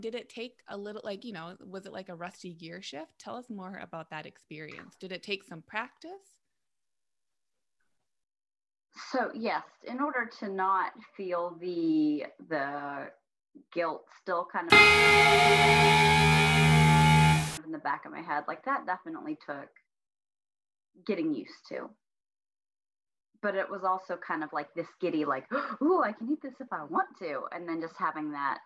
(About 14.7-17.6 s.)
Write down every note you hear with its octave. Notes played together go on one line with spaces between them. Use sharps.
D#2 G#4 F5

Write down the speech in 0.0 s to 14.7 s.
did it take a little like you know was it like a rusty gear shift? Tell us more about that experience. Did it take some practice so yes in order to not feel the the guilt still kind